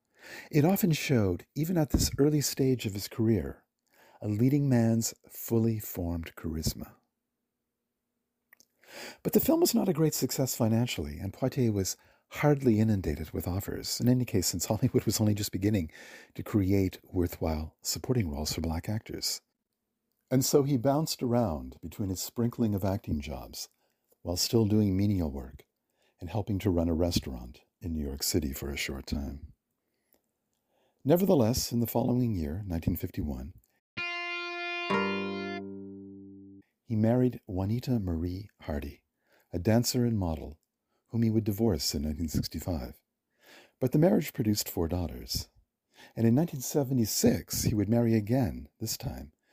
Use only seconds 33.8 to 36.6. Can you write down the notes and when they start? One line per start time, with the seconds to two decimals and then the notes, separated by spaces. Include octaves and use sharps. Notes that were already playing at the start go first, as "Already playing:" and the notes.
33.98 F4
34.90 G2 A#4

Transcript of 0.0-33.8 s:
It often showed, even at this early stage of his career, a leading man's fully formed charisma. But the film was not a great success financially, and Poitier was hardly inundated with offers, in any case, since Hollywood was only just beginning to create worthwhile supporting roles for black actors. And so he bounced around between a sprinkling of acting jobs while still doing menial work and helping to run a restaurant in New York City for a short time. Nevertheless, in the following year, 1951,